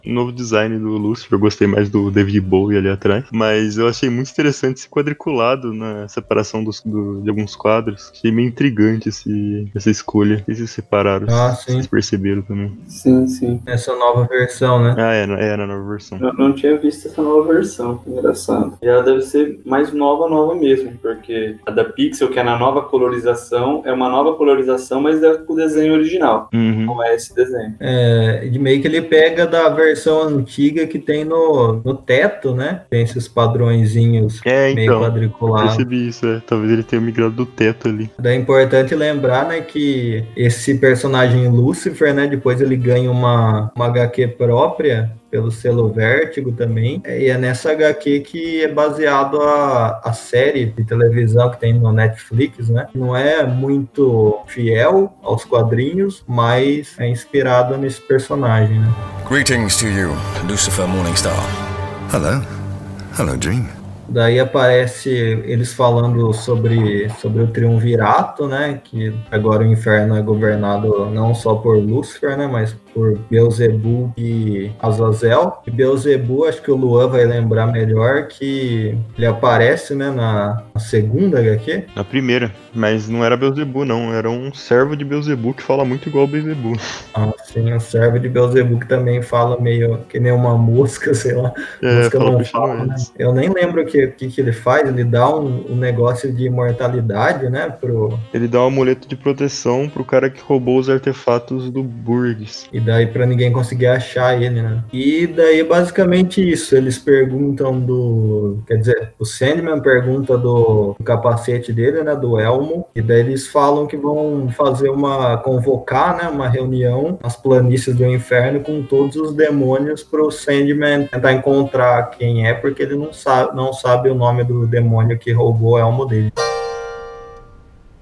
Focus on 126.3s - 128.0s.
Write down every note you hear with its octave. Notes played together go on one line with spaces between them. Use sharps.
A#4 C5 D5 F5 G5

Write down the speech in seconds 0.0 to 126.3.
novo design do Lucifer. Eu gostei mais do David Bowie ali atrás. Mas eu achei muito interessante esse quadriculado na separação dos, do- de alguns quadros. Achei meio intrigante esse, essa escolha. Não sei se separaram. Ah, sim. Vocês perceberam também. Sim, sim. Essa nova versão, né? Ah, é, na- na nova versão. Eu não tinha visto essa nova versão, que engraçado. E ela deve ser mais nova, nova mesmo, porque a da Pixel, que é na nova colorização, é uma nova colorização, mas é com o desenho original. Uhum. Não é esse desenho. É, de meio que ele pega da versão antiga que tem no, no teto, né? Tem esses padrõezinhos É, meio então. quadriculados. Percebi isso, é. Talvez ele tenha migrado do teto ali. Daí é importante lembrar, né, que esse personagem Lucifer, né, depois ele ganha uma, uma HQ própria pelo selo Vértigo também. E é nessa HQ que é baseado a, a série de televisão que tem no Netflix, né? Não é muito fiel aos quadrinhos, mas é inspirado nesse personagem, né? Greetings to you, Lucifer Morningstar. Hello. Hello, Dream. Daí aparece eles falando sobre, sobre o triunvirato, né? Que agora o inferno é governado não só por Lúcifer, né? Mas por Beelzebub e Azazel. E Beelzebub, acho que o Luan vai lembrar melhor que ele aparece, né? Na, segunda HQ. Na primeira. Mas não era Beelzebub, não. Era um servo de Beelzebub que fala muito igual o Beelzebub. Ah, sim, o servo de Beelzebub que também fala meio que nem uma mosca, sei lá. É, Mosca fala não fala, né? Eu nem lembro o que, que, que ele faz, ele dá um, um negócio de imortalidade, né? Pro, Ele dá um amuleto de proteção pro cara que roubou os artefatos do Burgs. E daí pra ninguém conseguir achar ele, né? E daí basicamente isso, eles perguntam do, quer dizer, o Sandman pergunta do, do capacete dele, né, do elmo, e daí eles falam que vão fazer uma convocar, né, uma reunião nas planícies do inferno com todos os demônios pro Sandman tentar encontrar quem é, porque ele não sabe, não sabe o nome do demônio que roubou o elmo dele,